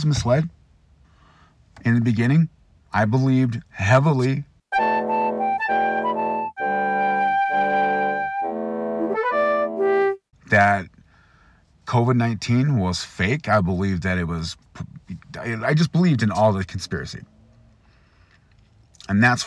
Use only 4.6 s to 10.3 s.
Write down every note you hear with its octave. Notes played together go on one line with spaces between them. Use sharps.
G5
E2 B2 A3 A5
A5
G5
A5
E2 B2 A3 G5
B5
A5
D2 D3 G3 G5
D2 D3 G3
E2 E3 A3
E4
G4
A4
B4
E2 E3 A3 D5
G4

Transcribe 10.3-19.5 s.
that COVID 19 was fake. I believed that it was I just believed in all the conspiracy. And that's